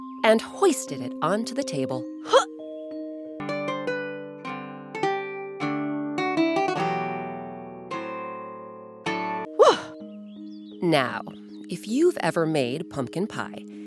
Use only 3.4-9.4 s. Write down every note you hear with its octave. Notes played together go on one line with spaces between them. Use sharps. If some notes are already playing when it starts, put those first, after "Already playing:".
Already playing: D3 G3 D4
D5
C5
B4
D3 G3 C4
A4
G4
D3 A3 D4
F#4
E4
G4
F#4
E2 B2 F#3 A3 D4 G4
A2 F#3 C4 C5
A2 F#3 A3 D4 A4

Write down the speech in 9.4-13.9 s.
Now, if you've ever made pumpkin pie,